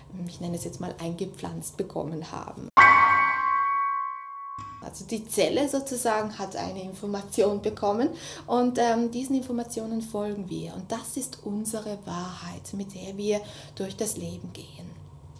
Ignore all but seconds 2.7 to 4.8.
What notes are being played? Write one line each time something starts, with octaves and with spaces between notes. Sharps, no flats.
C6 C#6 G6 B6 C#7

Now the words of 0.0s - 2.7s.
ich nenne es jetzt mal, eingepflanzt bekommen haben.